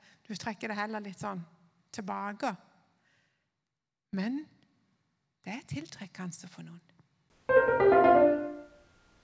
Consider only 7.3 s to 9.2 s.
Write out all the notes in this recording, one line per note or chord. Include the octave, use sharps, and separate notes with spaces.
C5
A#4
A#4
G4
F4
F4
D4